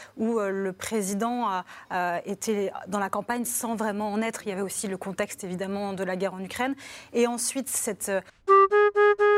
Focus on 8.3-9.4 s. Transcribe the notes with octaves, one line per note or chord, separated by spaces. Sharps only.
G4
G#4
G#4
G#4